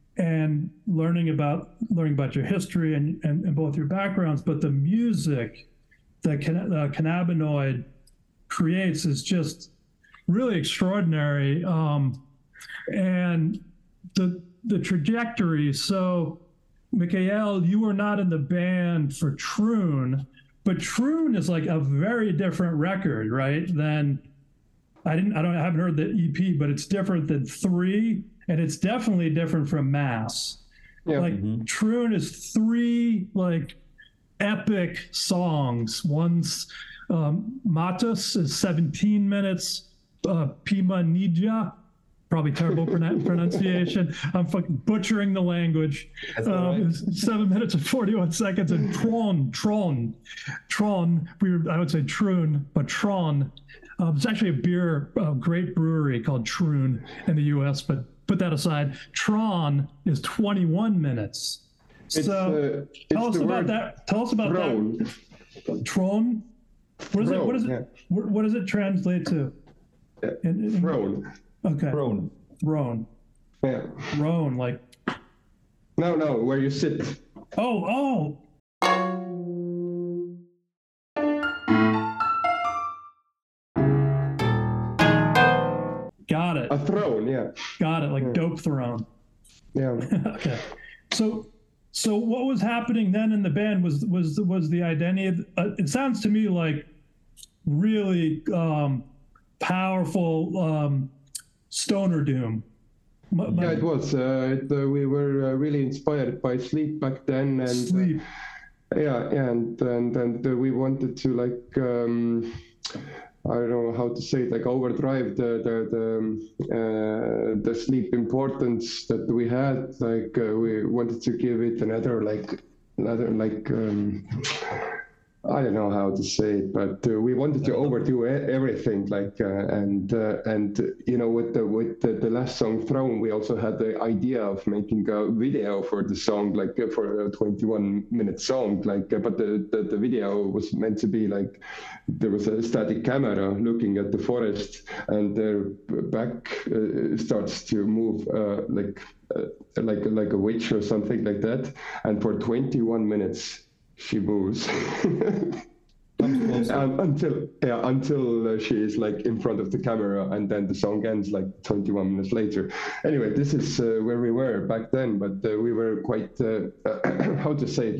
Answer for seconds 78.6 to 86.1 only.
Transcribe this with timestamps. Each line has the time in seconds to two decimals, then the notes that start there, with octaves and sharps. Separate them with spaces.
78.82 F#3 F4 F#4 C#5
79.28 F3
81.16 D4
81.43 F6
81.68 A2
81.93 A5
82.20 E6
82.44 F5
82.65 D6
83.76 C2 C#3
84.39 D#1 A4
84.99 A#1 D#3 G#3 G#4
85.35 B3 C5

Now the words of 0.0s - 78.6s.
and learning about learning about your history and, and, and both your backgrounds, but the music that can, uh, Kannabinõid creates is just really extraordinary. Um, and the the trajectory. So, Mihkel, you were not in the band for Troon, but Troon is like a very different record, right? Than I didn't I don't I haven't heard the EP, but it's different than three and it's definitely different from Mass. Yeah. Like mm-hmm. Troon is three like epic songs. One's um, Matus is 17 minutes. Uh, Pima Nija, probably terrible pronunciation. I'm fucking butchering the language. Um, right. Seven minutes and 41 seconds. And Tron, Tron, Tron. We were, I would say Troon, but Tron. Um, it's actually a beer, a great brewery called Troon in the U.S. But put that aside. Tron is 21 minutes. It's, so uh, tell us about that. Tell us about Tron. that. Tron. What is Throne, it? What is it? Yeah. What, what, does it translate to? In, in, Throne. Okay. Throne. Throne. Yeah. Throne, like. No, no, where you sit. Oh, oh,